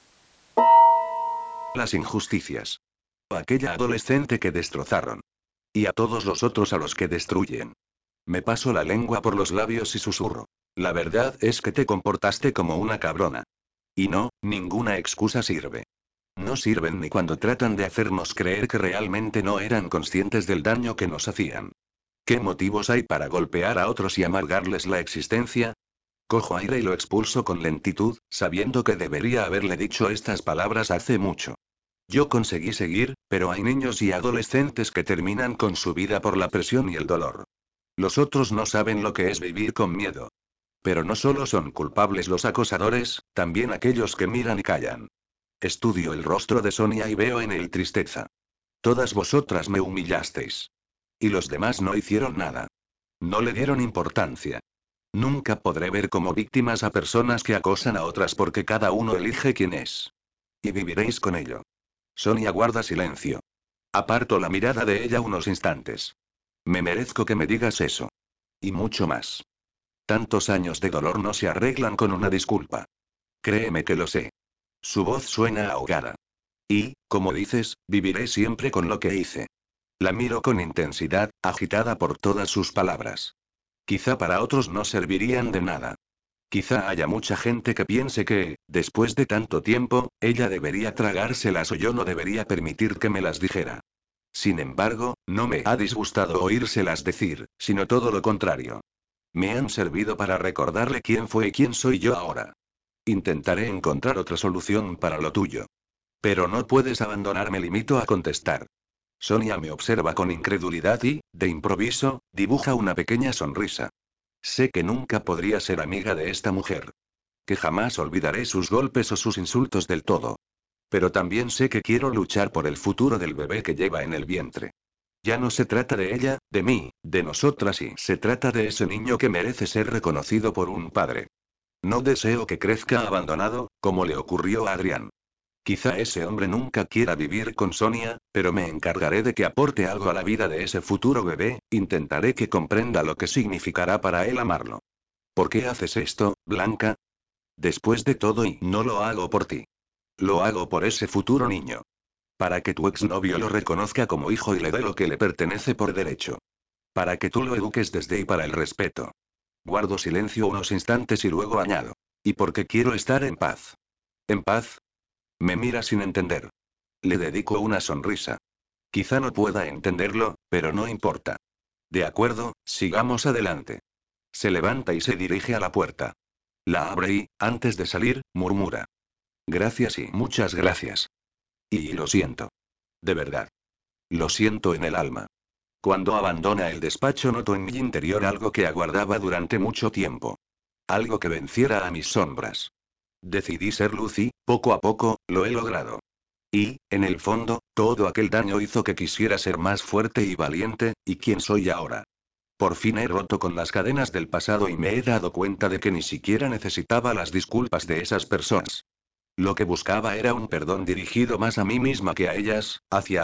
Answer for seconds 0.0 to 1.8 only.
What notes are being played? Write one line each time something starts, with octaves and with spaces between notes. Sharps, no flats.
E5 A#5 B5